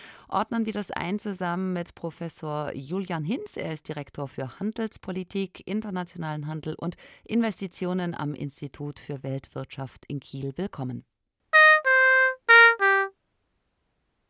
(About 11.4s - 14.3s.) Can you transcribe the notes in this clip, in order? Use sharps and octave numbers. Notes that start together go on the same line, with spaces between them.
D#5
C5
A#4
G4